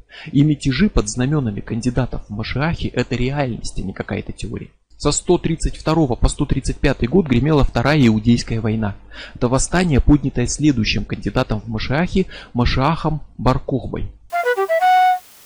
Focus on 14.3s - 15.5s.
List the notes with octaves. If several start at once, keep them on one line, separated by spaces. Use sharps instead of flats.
F5
B4
G4
E5
F#5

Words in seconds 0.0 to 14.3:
И мятежи под знаменами кандидатов в Машиахи– это реальность, а не какая-то теория. Со 132 по 135 год гремела Вторая Иудейская война. Это восстание, поднятое следующим кандидатом в Машиахи Машиахом Баркохбой,